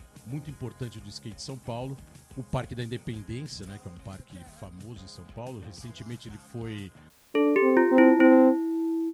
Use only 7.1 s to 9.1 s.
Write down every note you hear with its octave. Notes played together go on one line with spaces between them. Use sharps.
D4 A4
G4
C4
F4
C4
E4
C4 E4